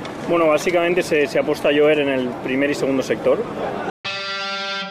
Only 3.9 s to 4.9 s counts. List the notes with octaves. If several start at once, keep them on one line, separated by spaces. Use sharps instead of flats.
G3